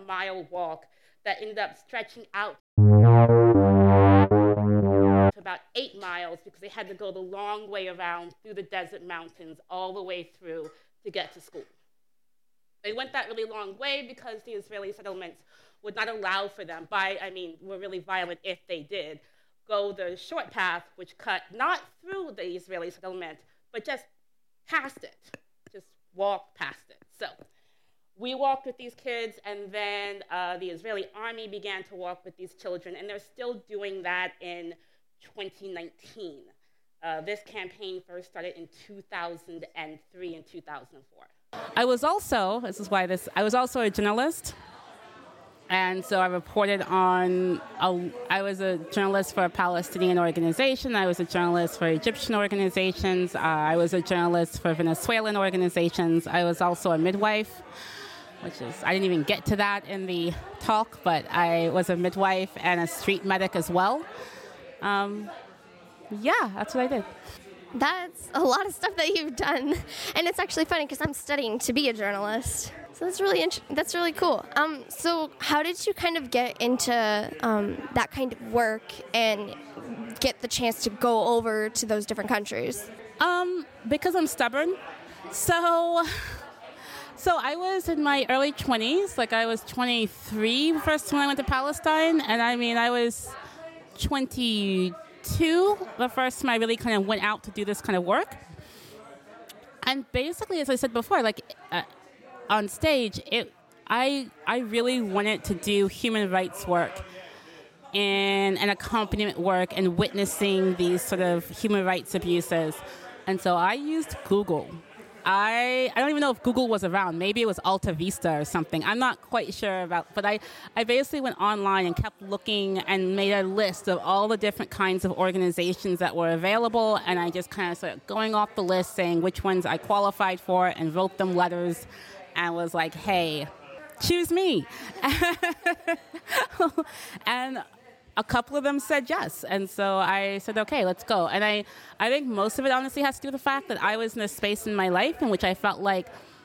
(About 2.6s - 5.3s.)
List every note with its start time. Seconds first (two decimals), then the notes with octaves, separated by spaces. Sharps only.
2.78 G#2
3.03 A#2
3.29 A#2
3.54 G2
4.31 G#2
4.57 G#2
4.82 G2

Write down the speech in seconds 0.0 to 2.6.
a mile walk that ended up stretching out